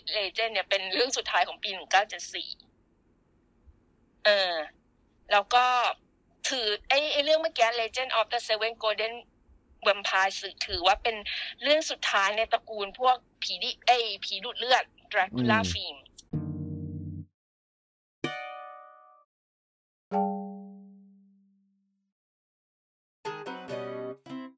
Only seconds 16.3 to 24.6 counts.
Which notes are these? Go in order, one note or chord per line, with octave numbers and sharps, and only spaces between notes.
F#2 D3 D#3 A#3
D5 D#5 F#5
G3 G#4 D5 F5 G5 A5
D#3 G#3 G#4 A5
F#3 C4 D#4 B4
B2 G3 C#4 D#5
C4 E4